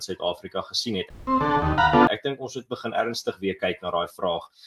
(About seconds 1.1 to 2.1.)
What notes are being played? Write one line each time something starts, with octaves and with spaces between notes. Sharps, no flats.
C4
D3 A4
D#2
F5 F#5 A#5 B5
D3 B3 F4 A4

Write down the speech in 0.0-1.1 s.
Suid-Afrika gesien het.